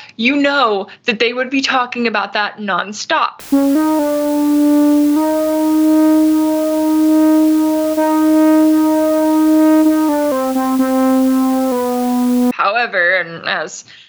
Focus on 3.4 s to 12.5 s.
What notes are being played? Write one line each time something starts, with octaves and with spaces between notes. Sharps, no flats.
C#4
D#4
D4
D#4
D#4
D#4
D4
C4
C4
C4
B3